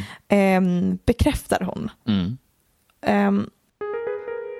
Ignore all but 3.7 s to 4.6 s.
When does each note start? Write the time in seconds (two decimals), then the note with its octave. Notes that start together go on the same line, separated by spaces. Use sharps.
3.81 G#4
3.93 A#4
4.07 G#4 B4
4.28 A#4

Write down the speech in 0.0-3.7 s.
ehm, bekräftar hon. Mm. Ehm,